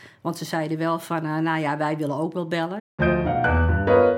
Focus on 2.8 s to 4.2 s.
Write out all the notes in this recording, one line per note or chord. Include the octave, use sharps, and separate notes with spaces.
D2 F3 D#5 G6 D7
B1 D#4 F5 F#5
E2 F#6
G2
B3 F4 A#4 B4 C#5 D#5